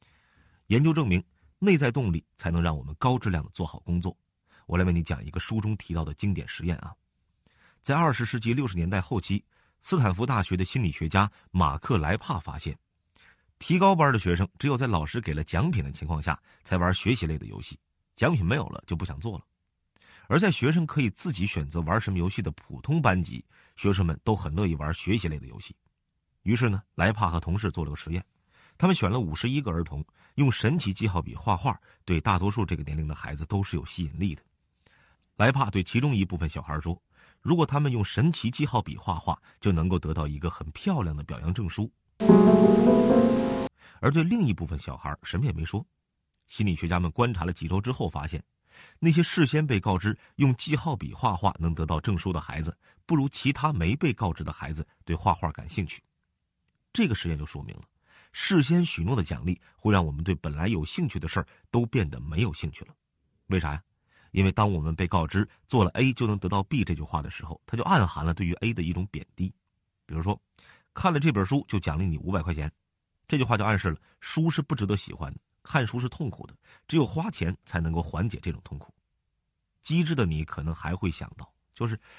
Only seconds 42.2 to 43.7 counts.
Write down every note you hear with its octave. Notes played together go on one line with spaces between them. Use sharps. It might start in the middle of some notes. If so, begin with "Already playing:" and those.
Already playing: G3 A3
F#3 G#3
G3 A3
G#3 A#3
A#3
A3 B3
A#3 C4